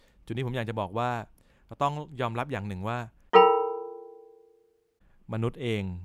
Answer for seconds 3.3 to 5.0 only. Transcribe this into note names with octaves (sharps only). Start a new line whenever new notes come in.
E4 F4 A4 A#4 G5 B5